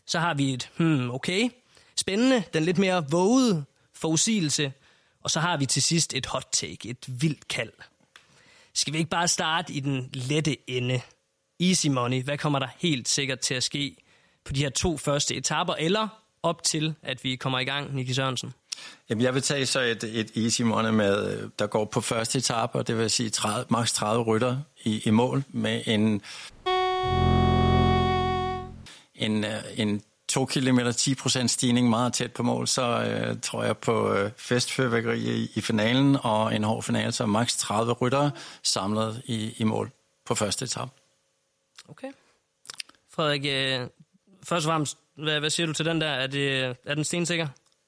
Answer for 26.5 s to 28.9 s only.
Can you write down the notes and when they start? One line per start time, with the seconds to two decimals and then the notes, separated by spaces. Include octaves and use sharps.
26.67 F#4
27.06 F1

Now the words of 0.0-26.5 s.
Så har vi et, hmm, okay, spændende, den lidt mere vågede forudsigelse. Og så har vi til sidst et hot take, et vildt kald. Skal vi ikke bare starte i den lette ende? Easy money, hvad kommer der helt sikkert til at ske på de her to første etapper, eller op til, at vi kommer i gang, Nicky Sørensen? Jamen, jeg vil tage så et, et easy money med, øh, der går på første etape, og det vil sige 30, maks 30 rytter i, i mål med en,